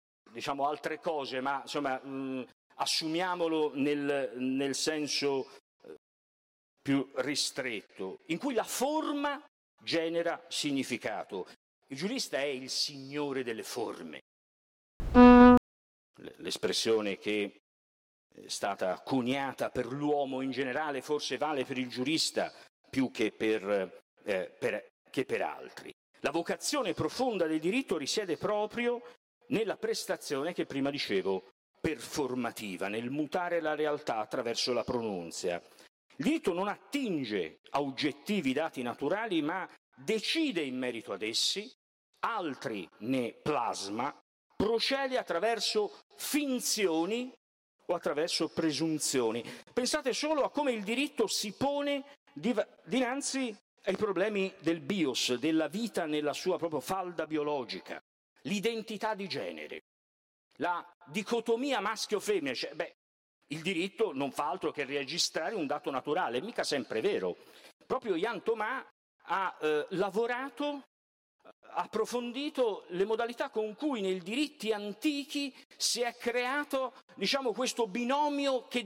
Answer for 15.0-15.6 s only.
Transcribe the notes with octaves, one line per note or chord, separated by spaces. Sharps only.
B3